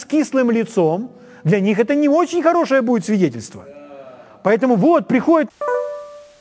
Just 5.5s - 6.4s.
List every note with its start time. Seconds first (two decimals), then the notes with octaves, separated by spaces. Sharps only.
5.61 D5
5.68 B4
5.74 D5